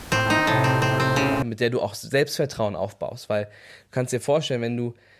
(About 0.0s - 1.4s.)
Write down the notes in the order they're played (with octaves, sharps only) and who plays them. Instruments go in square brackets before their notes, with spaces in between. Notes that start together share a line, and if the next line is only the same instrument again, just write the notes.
[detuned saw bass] A2 [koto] C4
[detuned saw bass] A2 [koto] D#4
[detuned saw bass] D#3
[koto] A2 [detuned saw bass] C3
[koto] C4
C4
C4
C#3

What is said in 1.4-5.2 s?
mit der du auch Selbstvertrauen aufbaust, weil du kannst dir vorstellen, wenn du,